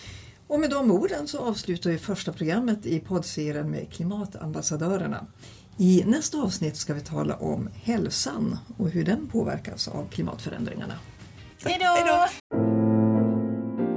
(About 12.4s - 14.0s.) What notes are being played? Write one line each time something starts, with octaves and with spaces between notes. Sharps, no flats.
A2 C3 F3 C4 E4 A#4
A#2 A3 C4 E4 A#4
F3 A#3 D4 G4